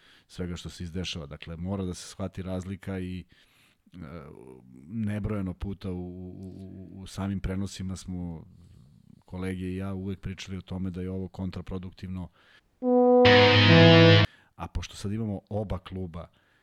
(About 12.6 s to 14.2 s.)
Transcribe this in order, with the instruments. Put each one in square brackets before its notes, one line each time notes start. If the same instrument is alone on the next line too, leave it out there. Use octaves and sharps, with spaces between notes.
[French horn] B3
[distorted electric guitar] G#2
[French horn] E3